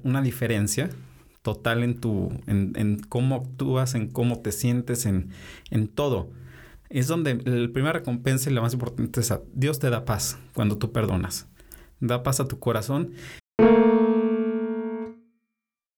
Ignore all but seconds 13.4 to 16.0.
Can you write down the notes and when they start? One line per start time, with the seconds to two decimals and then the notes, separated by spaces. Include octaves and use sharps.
13.59 A3 A#3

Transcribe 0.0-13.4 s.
una diferencia total en tu, en, en cómo actúas, en cómo te sientes, en, en todo. Es donde la primera recompensa y la más importante es a Dios te da paz cuando tú perdonas. Da paz a tu corazón.